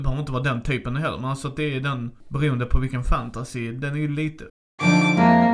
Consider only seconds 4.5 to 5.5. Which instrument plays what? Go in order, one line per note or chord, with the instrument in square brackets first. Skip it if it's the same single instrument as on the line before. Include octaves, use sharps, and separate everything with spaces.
[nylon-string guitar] D3 F3 D#4 [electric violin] D6
[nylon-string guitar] F2 G#3 E4 [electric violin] A#3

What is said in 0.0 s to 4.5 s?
behöver inte vara den typen heller. Men alltså att det är den, beroende på vilken fantasy, den är ju lite,